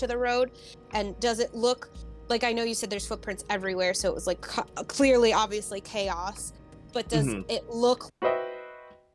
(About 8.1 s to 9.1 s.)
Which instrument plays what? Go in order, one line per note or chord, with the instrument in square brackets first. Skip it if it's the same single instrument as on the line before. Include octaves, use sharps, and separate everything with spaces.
[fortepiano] F#4 B4 C5 D#5 E5 G5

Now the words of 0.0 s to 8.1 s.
to the road. And does it look like i know you said there's footprints everywhere so it was like clearly obviously chaos. But does Mhm. it look